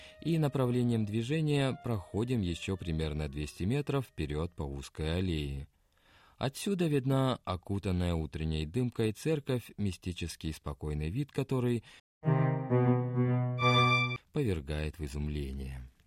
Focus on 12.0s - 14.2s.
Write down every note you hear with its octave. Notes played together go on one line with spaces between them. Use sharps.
C3 D#3
B2
B2
B2 D6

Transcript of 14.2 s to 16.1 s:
повергает в изумление.